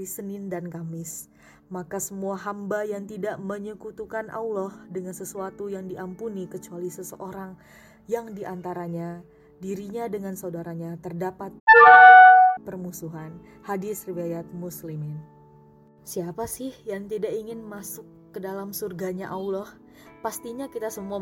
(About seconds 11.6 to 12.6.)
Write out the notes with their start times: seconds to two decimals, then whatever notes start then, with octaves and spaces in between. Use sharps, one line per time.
11.68 A5
11.74 A#4
11.80 D6
11.85 F#5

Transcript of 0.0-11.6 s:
Senin dan Kamis. Maka semua hamba yang tidak menyekutukan Allah dengan sesuatu yang diampuni kecuali seseorang yang di antaranya dirinya dengan saudaranya terdapat